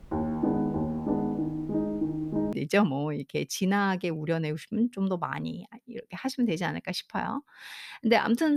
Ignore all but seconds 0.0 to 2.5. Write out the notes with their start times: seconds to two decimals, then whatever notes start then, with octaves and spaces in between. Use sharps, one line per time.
0.11 D#2
0.43 D#3 G#3 B3 D4
0.74 D#2
1.06 D#3 G#3 B3 D4
1.38 D#3
1.69 G#3
1.74 D#4
2.01 D#3
2.32 G#3 D#4